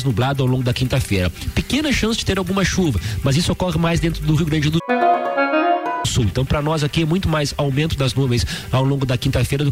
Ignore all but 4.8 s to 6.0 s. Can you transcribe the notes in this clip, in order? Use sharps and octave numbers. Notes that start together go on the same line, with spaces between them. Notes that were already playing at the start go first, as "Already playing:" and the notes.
Already playing: B4 C#5
B3 F5
F4 D#5
C#5
C#5
C#4
D#4
F4
B4